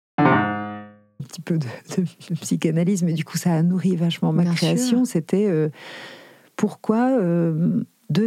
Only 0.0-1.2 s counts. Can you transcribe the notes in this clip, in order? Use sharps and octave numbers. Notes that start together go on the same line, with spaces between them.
D3
C3
G#2